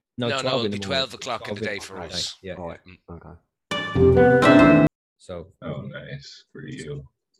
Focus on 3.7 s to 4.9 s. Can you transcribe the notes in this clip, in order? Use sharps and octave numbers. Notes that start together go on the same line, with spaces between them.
D5
F2 C3 G4
C3 B3 B4
A#2 C#3 C4 D4 D#4 E5
D#2 E3 A3 C5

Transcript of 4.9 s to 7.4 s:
So Oh, nice for you.